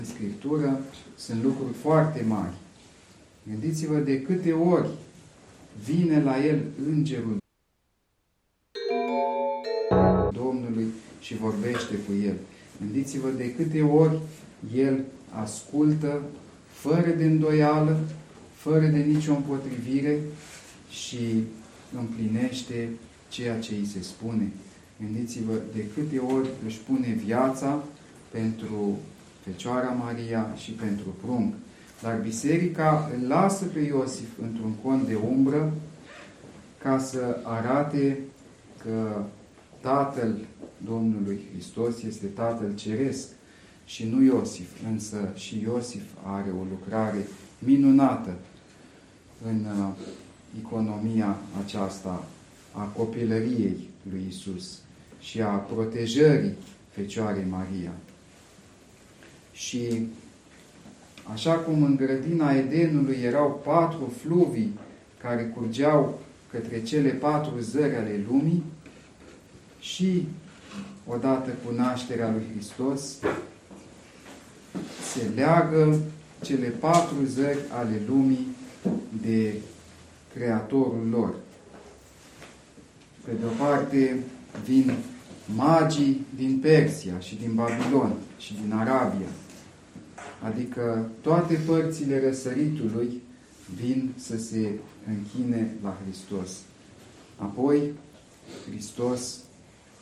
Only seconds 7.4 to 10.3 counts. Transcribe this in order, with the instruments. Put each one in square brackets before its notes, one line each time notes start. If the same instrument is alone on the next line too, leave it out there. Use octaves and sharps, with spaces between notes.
[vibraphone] G4 G#4 A#4
B3 F5
C#5 A5
A4 A#4 E5
[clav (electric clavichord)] B1 F#2 F#3 [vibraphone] G#4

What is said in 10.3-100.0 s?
Domnului și vorbește cu el. Gândiți-vă de câte ori el ascultă fără de îndoială, fără de nicio împotrivire și împlinește ceea ce îi se spune. Gândiți-vă de câte ori își pune viața pentru Fecioara Maria și pentru prunc. Dar biserica îl lasă pe Iosif într-un cont de umbră ca să arate că Tatăl Domnului Hristos este Tatăl Ceresc și nu Iosif, însă și Iosif are o lucrare minunată în uh, economia aceasta a copilăriei lui Isus și a protejării Fecioarei Maria. Și așa cum în grădina Edenului erau patru fluvii care curgeau către cele patru zări ale lumii, și odată cu nașterea lui Hristos se leagă cele patru zări ale lumii de Creatorul lor. Pe de o parte vin magii din Persia și din Babilon și din Arabia, adică toate părțile răsăritului vin să se închine la Hristos. Apoi, Hristos